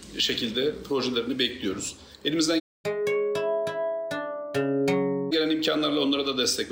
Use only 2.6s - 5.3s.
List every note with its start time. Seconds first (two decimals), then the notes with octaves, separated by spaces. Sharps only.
2.85 G#3
3.07 C#5
3.35 E4
3.67 E4
4.11 D4
4.54 C#3
4.88 F#3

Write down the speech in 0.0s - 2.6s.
şekilde projelerini bekliyoruz. Elimizden